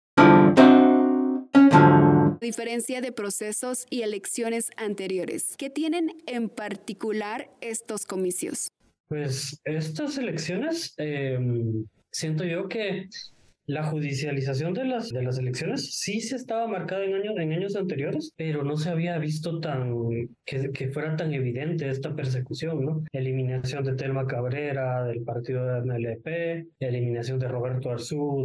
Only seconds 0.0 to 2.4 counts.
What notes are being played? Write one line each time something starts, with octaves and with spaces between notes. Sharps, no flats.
E2 G2 D3 F3 D4 E4
C4 D4 D#4 F#4 C5 E5
C#4
E2 G#2 D3 F3 F#3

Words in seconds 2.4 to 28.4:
diferencia de procesos y elecciones anteriores, ¿qué tienen en particular estos comicios? Pues estas elecciones, eh, siento yo que la judicialización de las, de las elecciones sí se estaba marcada en años, en años anteriores, pero no se había visto tan que, que fuera tan evidente esta persecución, ¿no? Eliminación de Telma Cabrera del partido de MLP, eliminación de Roberto Arzú